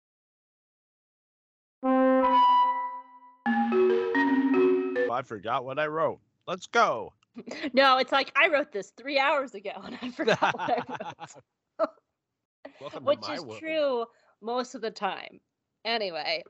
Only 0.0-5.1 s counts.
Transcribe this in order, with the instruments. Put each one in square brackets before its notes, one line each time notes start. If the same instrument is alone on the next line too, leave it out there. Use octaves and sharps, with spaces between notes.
[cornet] C4
B5
[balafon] A#3
F#4
A#4
C#4
C4
F#4
B4